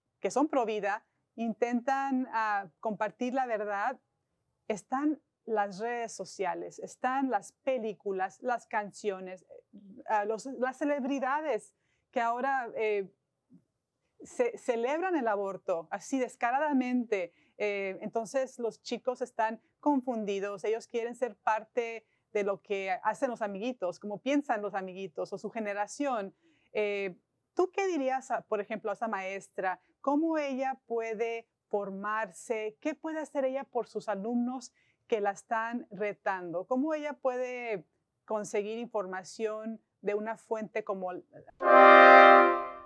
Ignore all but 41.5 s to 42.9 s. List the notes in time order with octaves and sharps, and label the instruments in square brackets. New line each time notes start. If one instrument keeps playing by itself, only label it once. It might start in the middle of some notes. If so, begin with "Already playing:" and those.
[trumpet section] C4 F4 G4 C5 D5 D#5